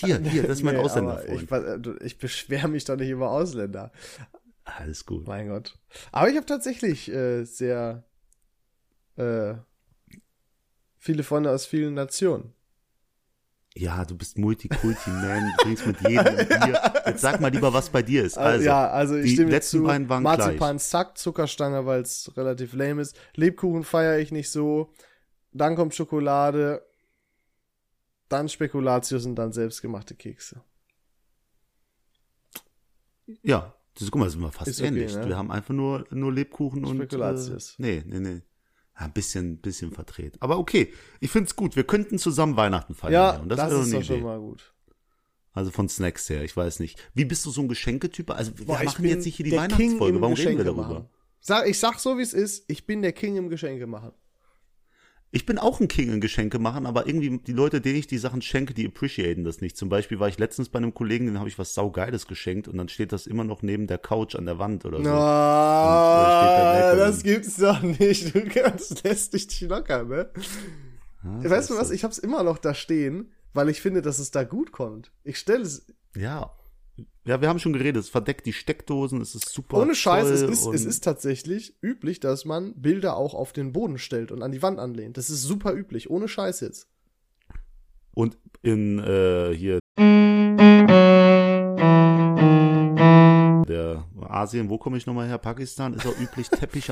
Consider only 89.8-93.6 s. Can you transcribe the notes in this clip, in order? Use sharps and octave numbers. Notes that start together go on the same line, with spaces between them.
G#3
G#3
F#3
E3
D#3
E3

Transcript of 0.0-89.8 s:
hier, hier, das ist mein Nee, Ausländerfreund. Ich, äh, ich beschwere mich doch nicht über Ausländer. Alles gut. Mein Gott. Aber ich habe tatsächlich äh, sehr äh, viele Freunde aus vielen Nationen. Ja, du bist Multikulti, man. Du trinkst mit jedem Bier. Jetzt sag mal lieber, was bei dir ist. Also, ja, also ich die stimme letzten zu. beiden waren Marzipan gleich. zack, Zuckerstange, weil es relativ lame ist. Lebkuchen feiere ich nicht so. Dann kommt Schokolade. Dann Spekulatius und dann selbstgemachte Kekse. Ja, das, guck mal, sind wir fast okay, ähnlich. ne? Wir haben einfach nur, nur Lebkuchen und. Spekulatius. Äh, nee, nee, nee. Ja, ein bisschen, bisschen verdreht. Aber okay, ich find's gut. Wir könnten zusammen Weihnachten feiern. Ja, und das, das, ist doch schon mal gut. Also von Snacks her, ich weiß nicht. Wie bist du so ein Geschenketyp? Also wir Boah, ich machen jetzt nicht hier die Weihnachtsfolge. Warum reden wir Geschenke darüber? machen. Sag, ich sag so, wie es ist. Ich bin der King im Geschenke machen. Ich bin auch ein King in Geschenke machen, aber irgendwie die Leute, denen ich die Sachen schenke, die appreciaten das nicht. Zum Beispiel war ich letztens bei einem Kollegen, den habe ich was saugeiles geschenkt und dann steht das immer noch neben der Couch an der Wand oder so. Ah, steht der Mac das gibt's doch nicht. Du kannst, lässt dich nicht locker, ne? Ja, weißt du was? Ich hab's immer noch da stehen, weil ich finde, dass es da gut kommt. Ich stelle es, Ja. Ja, wir haben schon geredet, es verdeckt die Steckdosen, es ist super. ohne Scheiß, es ist, es ist tatsächlich üblich, dass man Bilder auch auf den Boden stellt und an die Wand anlehnt. Das ist super üblich, ohne Scheiß jetzt. Und in äh, hier